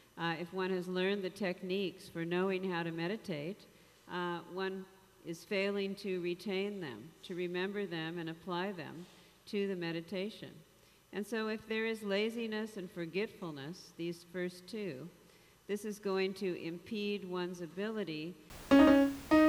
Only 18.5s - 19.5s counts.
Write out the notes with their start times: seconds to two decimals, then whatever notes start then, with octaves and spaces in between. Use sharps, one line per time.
18.71 C#4
18.79 D#4
18.87 C#4
19.31 D#4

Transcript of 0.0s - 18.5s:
uh, if one has learned the techniques for knowing how to meditate, uh, one is failing to retain them, to remember them and apply them to the meditation. And so, if there is laziness and forgetfulness, these first two, this is going to impede one's ability